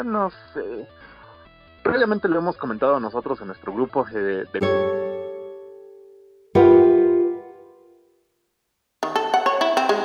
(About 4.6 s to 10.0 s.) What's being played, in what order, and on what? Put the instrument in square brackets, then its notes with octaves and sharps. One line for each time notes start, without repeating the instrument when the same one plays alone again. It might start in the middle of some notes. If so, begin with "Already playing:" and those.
[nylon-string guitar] G4 A4 C#5
F4 G4 A#4 B4 E5 F#5
[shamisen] D#3
A4
F#5
C#5
E4
C4
G#3